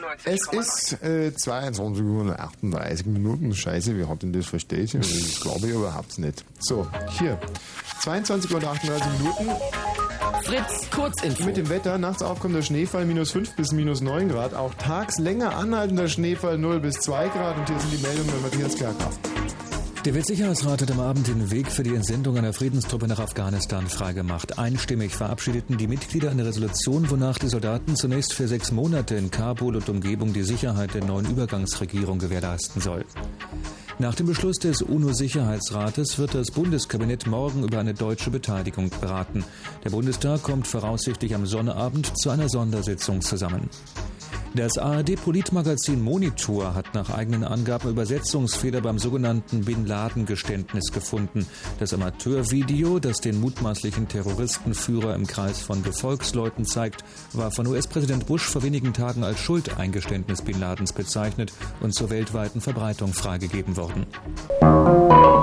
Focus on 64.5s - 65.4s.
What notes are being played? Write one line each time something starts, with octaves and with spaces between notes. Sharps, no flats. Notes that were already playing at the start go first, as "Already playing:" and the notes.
Already playing: C#5
D#2
F3
D#2 B4
C#5